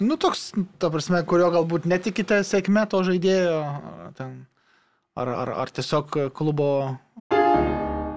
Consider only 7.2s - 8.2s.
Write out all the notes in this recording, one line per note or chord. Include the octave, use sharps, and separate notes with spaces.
D4 F4 G#4
D1 D#4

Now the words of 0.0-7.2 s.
Nu, toks, ta prasme, kurio galbūt netikite sėkme to žaidėjo, ten, Ar, ar, ar tiesiog klubo